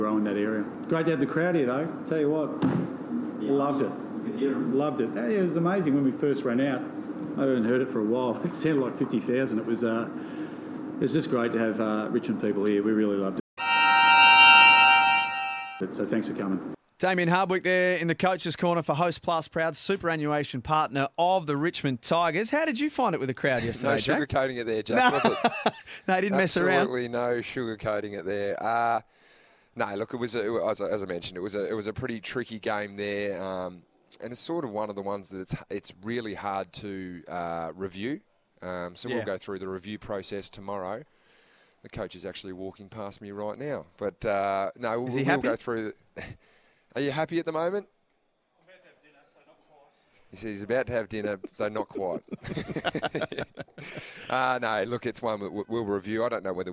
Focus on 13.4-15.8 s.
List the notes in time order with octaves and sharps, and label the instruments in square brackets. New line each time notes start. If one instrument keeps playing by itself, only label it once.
[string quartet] G5 A#5 E6 F6